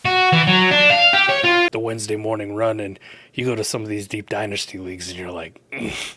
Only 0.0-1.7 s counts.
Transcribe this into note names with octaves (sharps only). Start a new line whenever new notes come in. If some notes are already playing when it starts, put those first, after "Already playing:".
F#4
E3
F#3
D4
F5
G4
C#5
F4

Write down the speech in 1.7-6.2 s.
the Wednesday morning run, and you go to some of these deep dynasty leagues, and you're like,